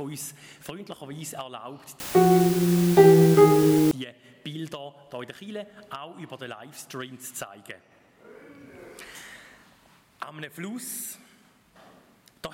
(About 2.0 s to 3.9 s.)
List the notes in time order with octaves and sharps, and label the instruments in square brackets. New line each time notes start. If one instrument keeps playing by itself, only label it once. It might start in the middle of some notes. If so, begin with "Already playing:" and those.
[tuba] F3 [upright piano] F#4
[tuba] F3
[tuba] E3 [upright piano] G4
[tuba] D#3 [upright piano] G#4